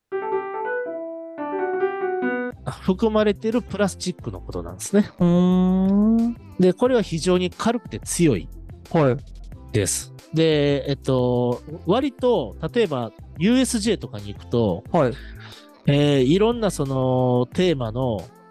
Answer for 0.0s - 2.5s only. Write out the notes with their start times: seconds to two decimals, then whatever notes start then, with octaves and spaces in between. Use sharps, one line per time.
0.12 G4
0.22 A4
0.32 G4
0.54 A4
0.65 B4
0.86 E4
1.38 D4
1.52 G4
1.59 F#4
1.73 F#4
1.80 G4
2.01 F#4
2.22 B3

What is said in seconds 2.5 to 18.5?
含まれてるプラスチックのことなんですね。で、これは非常に軽くて強いはい。です。で、えっと、割と、例えば USJ とかに行くと、はい。えーいろんなそのテーマの